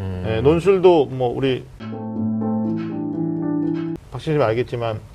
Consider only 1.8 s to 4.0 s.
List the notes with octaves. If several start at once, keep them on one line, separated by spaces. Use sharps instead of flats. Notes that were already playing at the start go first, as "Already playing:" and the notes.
Already playing: A2
A3 C4 A4
A2
A3 C4 A4
E3
G3 D4
E3
G3 D4
E3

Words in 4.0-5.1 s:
박 선생님 알겠지만